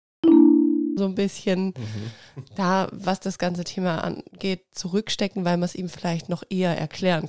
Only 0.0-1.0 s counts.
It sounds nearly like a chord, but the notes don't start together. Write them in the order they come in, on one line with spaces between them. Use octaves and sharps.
E4 D4 A#3